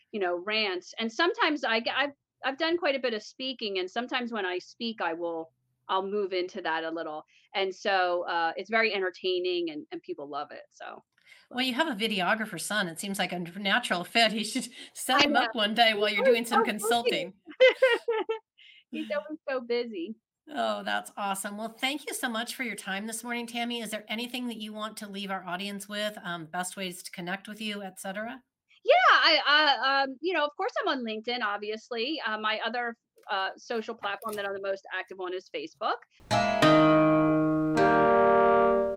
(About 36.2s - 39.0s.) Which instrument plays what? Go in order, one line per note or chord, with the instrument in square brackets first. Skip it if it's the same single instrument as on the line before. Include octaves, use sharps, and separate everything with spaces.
[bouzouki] G#3 A#3 E4
[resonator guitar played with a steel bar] D#3
[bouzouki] G3 [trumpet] A#3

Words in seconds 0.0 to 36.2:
you know rants and sometimes i get i've i've done quite a bit of speaking and sometimes when i speak i will i'll move into that a little and so uh it's very entertaining and, and people love it so Well, you have a videographer son. It seems like a natural fit. He should set him up one day while you're doing some consulting. he's always so busy Oh, that's awesome. Well, thank you so much for your time this morning, Tammy. Is there anything that you want to leave our audience with? Um, best ways to connect with you, et cetera? Yeah i i um you know of course i'm on linkedin obviously uh, my other uh, social platform that I'm the most active on is Facebook.